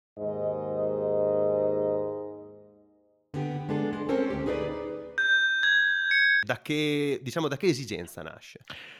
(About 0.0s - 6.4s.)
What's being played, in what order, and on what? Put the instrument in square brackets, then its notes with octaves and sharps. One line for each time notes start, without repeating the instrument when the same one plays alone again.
[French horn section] D#2 G#2 D#5
[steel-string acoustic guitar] D3 B3 G4
G#3 B3 D4 A4
G#3
C4 C#4 A4 A#4 C5
D2 G4
D#4 G#4 B4 C#5 D5
[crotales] G6
G#6
C#7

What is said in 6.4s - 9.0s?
Da che, diciamo, da che esigenza nasce?